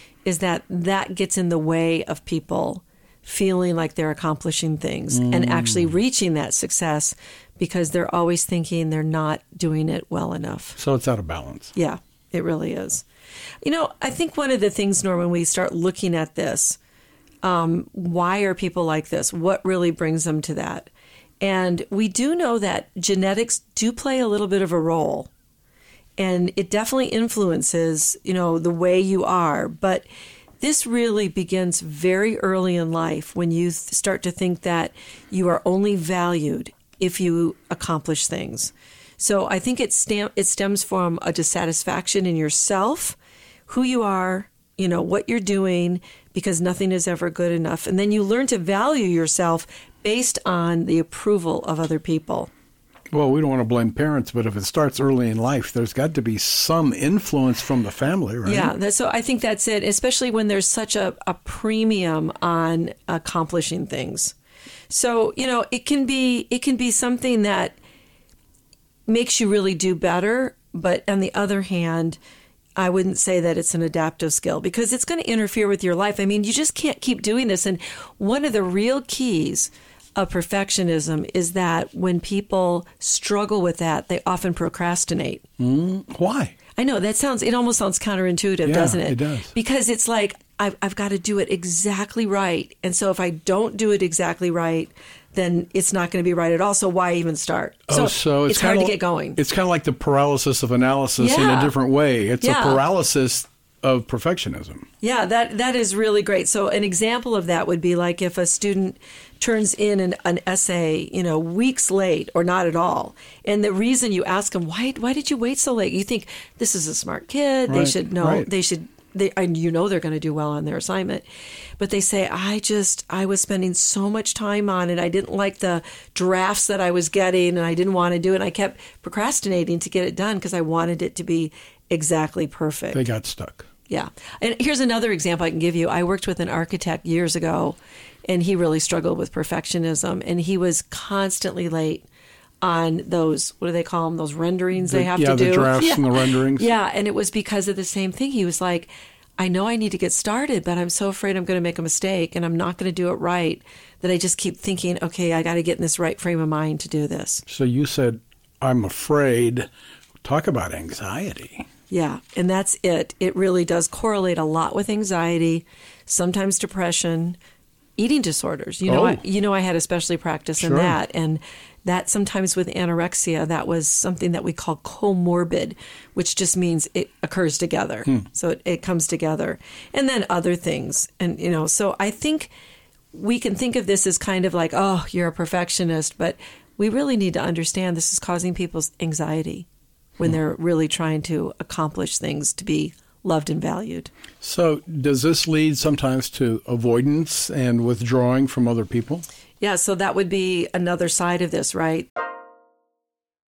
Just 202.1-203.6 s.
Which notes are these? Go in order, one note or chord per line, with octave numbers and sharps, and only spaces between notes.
A#4 C5 D#5 F5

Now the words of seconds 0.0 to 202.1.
is that that gets in the way of people feeling like they're accomplishing things and actually reaching that success because they're always thinking they're not doing it well enough. So it's out of balance. Yeah, it really is. You know, I think one of the things, Norman, we start looking at this, um, why are people like this? What really brings them to that? And we do know that genetics do play a little bit of a role. And it definitely influences, you know, the way you are. But this really begins very early in life when you start to think that you are only valued if you accomplish things. So I think it, stem- it stems from a dissatisfaction in yourself, who you are, you know, what you're doing, because nothing is ever good enough. And then you learn to value yourself based on the approval of other people. Well, we don't want to blame parents, but if it starts early in life, there's got to be some influence from the family, right? Yeah, so I think that's it, especially when there's such a, a premium on accomplishing things. So, you know, it can be it can be something that makes you really do better, but on the other hand, I wouldn't say that it's an adaptive skill because it's going to interfere with your life. I mean, you just can't keep doing this. And one of the real keys of perfectionism is that when people struggle with that, they often procrastinate. Hmm? Why? I know that sounds, it almost sounds counterintuitive, Yeah, doesn't it? it does. Because it's like, I've, I've got to do it exactly right. And so if I don't do it exactly right, then it's not going to be right at all. So why even start? oh, so it's, it's hard to get going. It's kind of like the paralysis of analysis in a different way. It's Yeah. a paralysis of perfectionism. Yeah, that that is really great. So an example of that would be like if a student turns in an, an essay, you know, weeks late or not at all, and the reason you ask them why why did you wait so late? You think this is a smart kid. They should know. right. They should. They and you know they're going to do well on their assignment, but they say I just I was spending so much time on it. I didn't like the drafts that I was getting, and I didn't want to do it. And I kept procrastinating to get it done because I wanted it to be exactly perfect. They got stuck. Yeah. And here's another example I can give you. I worked with an architect years ago, and he really struggled with perfectionism, and he was constantly late on those, what do they call them? Those renderings they The- have yeah, to the do. drafts and the renderings. Yeah. And it was because of the same thing. He was like, I know I need to get started, but I'm so afraid I'm going to make a mistake and I'm not going to do it right that I just keep thinking, okay, I got to get in this right frame of mind to do this. So you said, I'm afraid. Talk about anxiety. Yeah, and that's it. It really does correlate a lot with anxiety, sometimes depression, eating disorders. You know, Oh. I, you know, I had especially practice in Sure. that, and that sometimes with anorexia, that was something that we call comorbid, which just means it occurs together. Hmm. So it, it comes together, and then other things, and you know, so I think we can think of this as kind of like, oh, you're a perfectionist, but we really need to understand this is causing people's anxiety when hmm. they're really trying to accomplish things to be loved and valued. So does this lead sometimes to avoidance and withdrawing from other people? Yeah, so that would be another side of this, right?